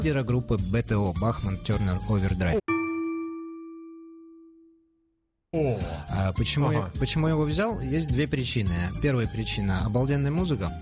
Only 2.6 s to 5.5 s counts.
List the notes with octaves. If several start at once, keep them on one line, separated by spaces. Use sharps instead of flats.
E4 D6 D7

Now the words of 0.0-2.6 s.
лидера группы БТО, Бахман Тернер Овердрайв.